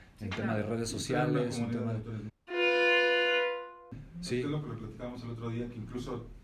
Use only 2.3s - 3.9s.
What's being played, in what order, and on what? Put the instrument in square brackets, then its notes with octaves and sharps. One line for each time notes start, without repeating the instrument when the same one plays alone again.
[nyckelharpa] F4 B4